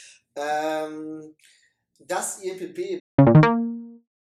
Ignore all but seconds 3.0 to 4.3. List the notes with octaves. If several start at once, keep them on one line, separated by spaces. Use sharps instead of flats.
C#3
A#2
D#3
A#3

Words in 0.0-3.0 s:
Ähm, das IMPP